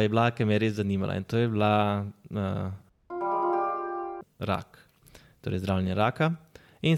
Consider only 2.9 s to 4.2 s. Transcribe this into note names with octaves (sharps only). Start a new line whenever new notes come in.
F4
G3
G#3
F4
G4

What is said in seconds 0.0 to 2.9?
je bila, ki me je res zanimala in to je bila uh,